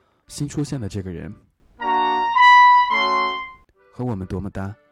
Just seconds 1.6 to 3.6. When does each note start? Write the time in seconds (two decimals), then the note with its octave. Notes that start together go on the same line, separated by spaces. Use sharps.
1.80 A#3 D4 F#4 A#5
2.35 B5
2.90 A3 C#4 F#4 C6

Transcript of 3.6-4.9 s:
和我们多么搭，